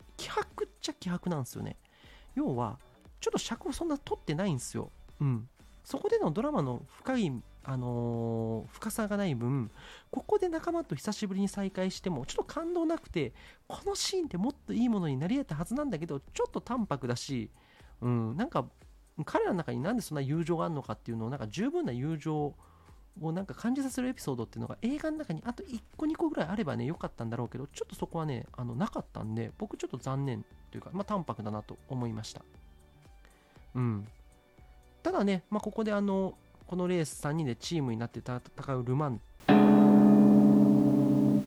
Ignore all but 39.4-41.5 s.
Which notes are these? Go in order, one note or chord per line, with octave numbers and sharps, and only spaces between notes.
C#2 C3 G#3 A3 D4 F#5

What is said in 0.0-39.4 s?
気迫っちゃ気迫なんですよね。要は、ちょっと尺をそんな取ってないんですよ。うん。そこでのドラマの深い、あのー、深さがない分、ここで仲間と久しぶりに再会しても、ちょっと感動なくて、このシーンってもっといいものになり得たはずなんだけど、ちょっと淡白だし、うん、なんか彼らの中になんでそんな友情があるのかっていうのをなんか十分な友情 をなんか感じさせるエピソードっていうのが映画の中にあと1個2個ぐらいあればね良かったんだろうけどちょっとそこはねあのなかったんで僕ちょっと残念というかまあ淡白だなと思いました。うん。ただね、まあ、ここであのこのレース3人でチームになって戦うルマン